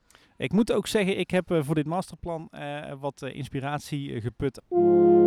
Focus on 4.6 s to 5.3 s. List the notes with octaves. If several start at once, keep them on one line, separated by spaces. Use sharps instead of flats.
G#2 F3 G#3 F4